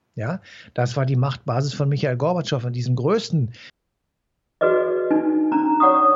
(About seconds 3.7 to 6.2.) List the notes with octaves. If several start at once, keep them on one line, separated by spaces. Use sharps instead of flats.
F#4 G#4 B4 D5 D#5
D4 D#4 G#5
C#4 D4 A#5
C#5 D5 F#5 C#6 D#6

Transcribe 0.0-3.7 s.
Ja, das war die Machtbasis von Michael Gorbatschow in diesem größten